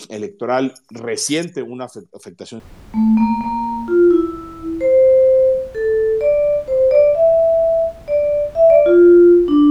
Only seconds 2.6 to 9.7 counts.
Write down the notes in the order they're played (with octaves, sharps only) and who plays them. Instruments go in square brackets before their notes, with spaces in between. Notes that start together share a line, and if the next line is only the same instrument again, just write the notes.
[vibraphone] A3
A#3
A#3
F4
E4
C5
A4
D5
C5
D5
E5
D5
E5
D5
F4
D4